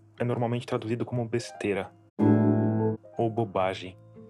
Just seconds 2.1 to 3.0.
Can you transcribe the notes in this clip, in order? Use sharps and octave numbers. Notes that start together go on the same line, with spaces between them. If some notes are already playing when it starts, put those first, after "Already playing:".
F2 A2 E3 G#3 D4 F#4
A4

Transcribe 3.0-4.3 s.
ou bobagem.